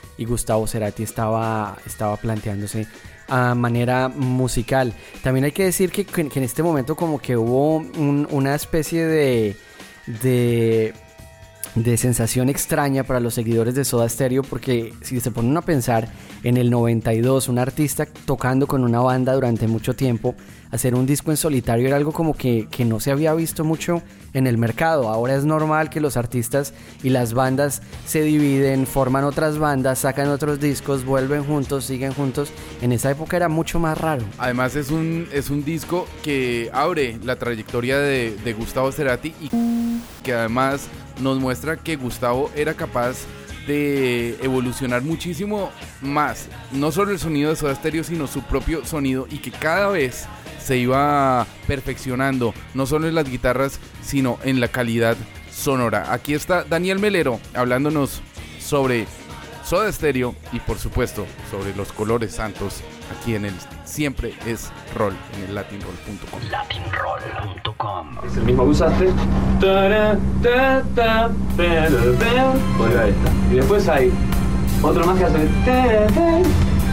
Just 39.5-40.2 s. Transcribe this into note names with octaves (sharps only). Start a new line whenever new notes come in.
A#3